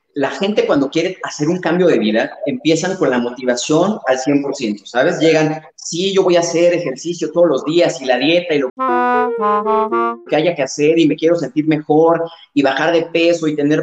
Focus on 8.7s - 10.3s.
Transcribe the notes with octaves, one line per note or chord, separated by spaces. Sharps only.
C4
B3 F4
A4
A#4
G#3 A4
A3 G#4
A#3 F4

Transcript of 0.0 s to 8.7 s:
la gente cuando quiere hacer un cambio de vida, empiezan con la motivación al 100%, ¿sabes? Llegan, sí, yo voy a hacer ejercicio todos los días y la dieta y lo